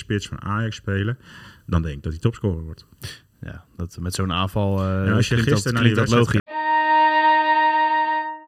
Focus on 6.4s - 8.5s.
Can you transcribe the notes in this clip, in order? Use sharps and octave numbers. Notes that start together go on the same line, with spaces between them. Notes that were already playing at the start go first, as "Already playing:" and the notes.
D#4 A#5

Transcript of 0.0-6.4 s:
spits van Ajax spelen, dan denk ik dat hij topscorer wordt. Ja, dat met zo'n aanval uh, als je gisteren naar die dat logisch.